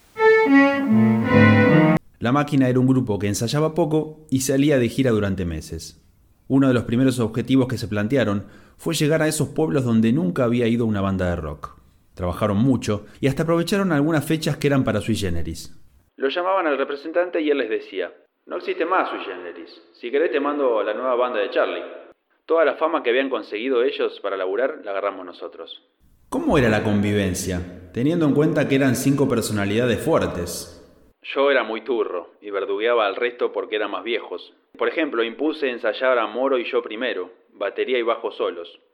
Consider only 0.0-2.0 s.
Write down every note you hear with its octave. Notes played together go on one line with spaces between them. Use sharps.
A4
C#4
A#2 A3
D2 G#2 C4 B4
D#3 F3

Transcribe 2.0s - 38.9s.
La máquina era un grupo que ensayaba poco y salía de gira durante meses. Uno de los primeros objetivos que se plantearon fue llegar a esos pueblos donde nunca había ido una banda de rock. Trabajaron mucho y hasta aprovecharon algunas fechas que eran para sui generis. Lo llamaban al representante y él les decía, no existe más sui generis. Si querés te mando la nueva banda de Charlie. Toda la fama que habían conseguido ellos para laburar la agarramos nosotros. ¿Cómo era la convivencia, teniendo en cuenta que eran cinco personalidades fuertes? Yo era muy turro y verdugueaba al resto porque eran más viejos. Por ejemplo, impuse ensayar a Moro y yo primero, batería y bajo solos.